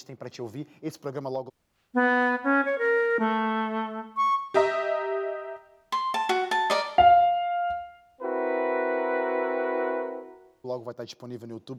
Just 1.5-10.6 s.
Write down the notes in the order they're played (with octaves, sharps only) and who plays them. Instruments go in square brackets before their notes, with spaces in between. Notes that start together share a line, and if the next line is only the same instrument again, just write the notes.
[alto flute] B3
C#4
C#5
A#4
A3
C#6
[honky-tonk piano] G4 D#5 E5 A#5
[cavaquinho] C6
A5
F#4
A5
A#4 D5 D#5
[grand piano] F5
[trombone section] C4 E4 F#4 A#4 B4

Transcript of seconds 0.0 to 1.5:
tem para te ouvir, esse programa logo,